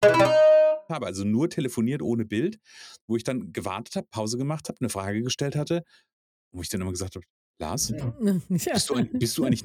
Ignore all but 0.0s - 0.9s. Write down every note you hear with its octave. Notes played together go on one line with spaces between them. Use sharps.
G#3
E3
E4
G3
D#4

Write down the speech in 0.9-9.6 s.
habe, also nur telefoniert ohne Bild, wo ich dann gewartet habe, Pause gemacht habe, eine Frage gestellt hatte, wo ich dann immer gesagt habe, Lars, ja. bist, du, bist, du, eigentlich